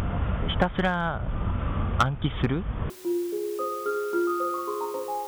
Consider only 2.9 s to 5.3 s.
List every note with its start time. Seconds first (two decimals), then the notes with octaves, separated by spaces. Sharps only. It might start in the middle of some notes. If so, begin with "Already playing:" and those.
Already playing: F#4
3.05 F4
3.32 G#4
3.59 C5 D#6
3.86 G#4 F6
4.13 F4 F6
4.27 D#6
4.40 C5 D#6
4.54 C#6
4.67 G#4 C6
4.81 A#5
4.94 C5 A#5
5.08 G#5